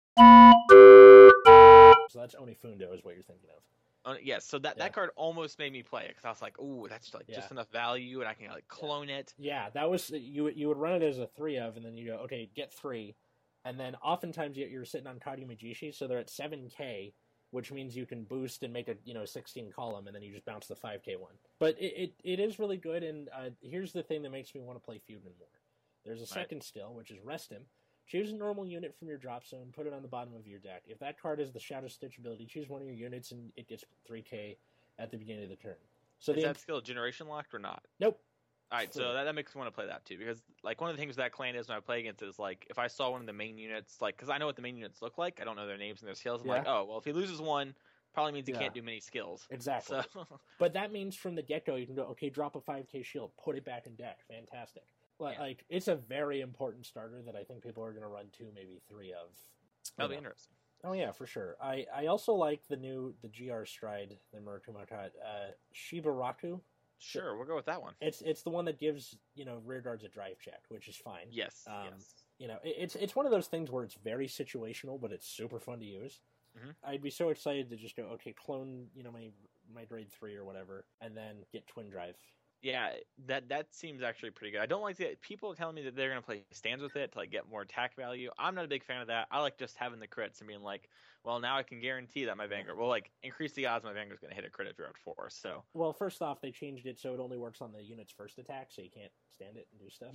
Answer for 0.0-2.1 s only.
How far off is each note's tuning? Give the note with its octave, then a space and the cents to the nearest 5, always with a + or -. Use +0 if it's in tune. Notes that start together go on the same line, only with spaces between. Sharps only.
A#3 +0 B5 +0
G4 +0 B4 +20
A#4 -45 G5 +0 B5 +0